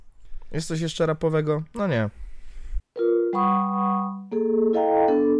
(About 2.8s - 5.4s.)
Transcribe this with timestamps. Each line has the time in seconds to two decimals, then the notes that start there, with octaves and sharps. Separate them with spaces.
2.96 F4 A#4 B4
3.33 G3 B4 F#5 B5 C#6 D#6
4.32 A#3 G#4 A4
4.73 E4 A4 D#5 F5 G5 A#5
5.08 B3 D4 A4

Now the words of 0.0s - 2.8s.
Jest coś jeszcze rapowego? No nie.